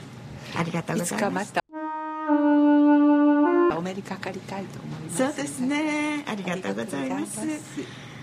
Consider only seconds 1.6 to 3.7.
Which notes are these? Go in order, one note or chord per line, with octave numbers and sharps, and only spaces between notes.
D#4
D4
F4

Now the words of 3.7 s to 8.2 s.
またお目にかかりたいと思います。そうですね。ありがとうございます